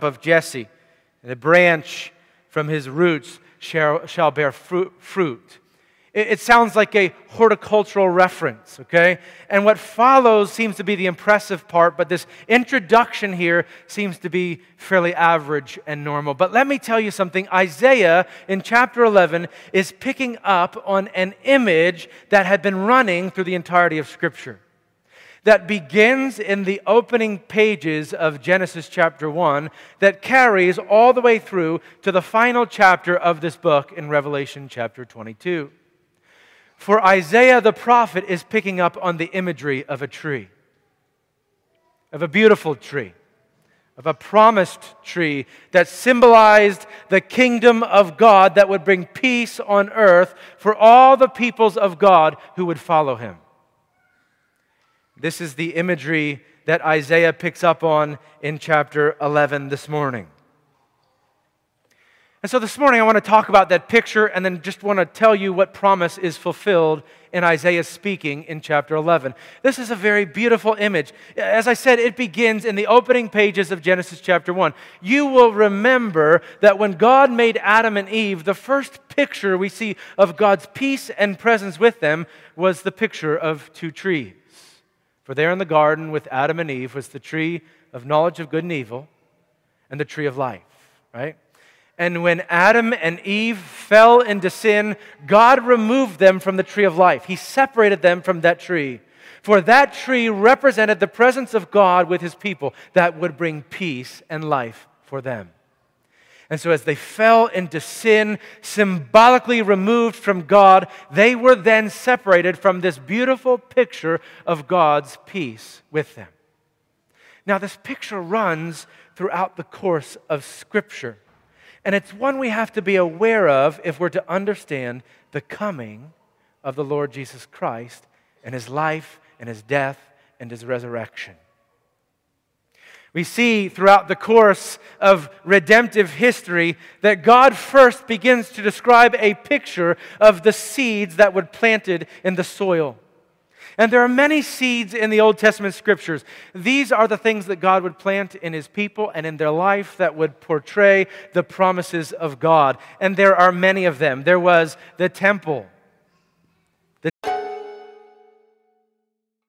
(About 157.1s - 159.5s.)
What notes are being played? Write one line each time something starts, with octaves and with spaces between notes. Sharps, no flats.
A3 G#4 F#5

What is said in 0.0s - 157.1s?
of Jesse, and a branch from his roots shall, shall bear fruit. fruit. It, sounds like a horticultural reference, okay? And what follows seems to be the impressive part, but this introduction here seems to be fairly average and normal. But let me tell you something Isaiah in chapter 11 is picking up on an image that had been running through the entirety of Scripture that begins in the opening pages of Genesis chapter 1 that carries all the way through to the final chapter of this book in Revelation chapter 22. For Isaiah the prophet is picking up on the imagery of a tree, of a beautiful tree, of a promised tree that symbolized the kingdom of God that would bring peace on earth for all the peoples of God who would follow him. This is the imagery that Isaiah picks up on in chapter 11 this morning. And so this morning I want to talk about that picture and then just want to tell you what promise is fulfilled in Isaiah speaking in chapter 11. This is a very beautiful image. As I said, it begins in the opening pages of Genesis chapter 1. You will remember that when God made Adam and Eve, the first picture we see of God's peace and presence with them was the picture of two trees. For there in the garden with Adam and Eve was the tree of knowledge of good and evil and the tree of life, right? And when Adam and Eve fell into sin, God removed them from the tree of life. He separated them from that tree. For that tree represented the presence of God with his people that would bring peace and life for them. And so, as they fell into sin, symbolically removed from God, they were then separated from this beautiful picture of God's peace with them. Now, this picture runs throughout the course of Scripture. And it's one we have to be aware of if we're to understand the coming of the Lord Jesus Christ and his life and his death and his resurrection. We see throughout the course of redemptive history that God first begins to describe a picture of the seeds that would planted in the soil. And there are many seeds in the Old Testament scriptures. These are the things that God would plant in his people and in their life that would portray the promises of God. And there are many of them. There was the temple. The